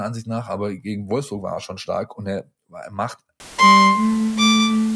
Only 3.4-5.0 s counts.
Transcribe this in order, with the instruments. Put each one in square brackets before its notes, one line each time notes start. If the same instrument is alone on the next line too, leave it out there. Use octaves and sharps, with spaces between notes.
[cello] G3 [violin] C6
[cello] A3
[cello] A3 [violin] D6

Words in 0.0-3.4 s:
Ansicht nach, aber gegen Wolfsburg war er schon stark und er, er macht